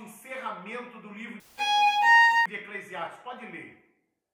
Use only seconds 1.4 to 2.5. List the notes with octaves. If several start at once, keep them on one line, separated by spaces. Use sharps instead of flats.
G#5
A#5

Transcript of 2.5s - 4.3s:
de Eclesiastes. Pode ler.